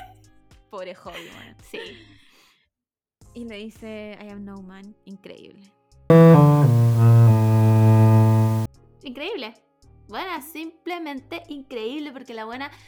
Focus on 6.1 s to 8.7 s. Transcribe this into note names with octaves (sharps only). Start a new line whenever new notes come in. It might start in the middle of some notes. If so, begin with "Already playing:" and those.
Already playing: E3
D3
A#2
A#2
A2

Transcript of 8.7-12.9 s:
Increíble. Buena, simplemente increíble porque la buena